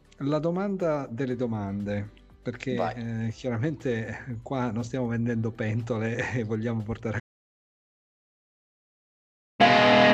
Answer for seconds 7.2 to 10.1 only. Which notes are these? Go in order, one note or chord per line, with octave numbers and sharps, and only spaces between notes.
B2 G#3 F5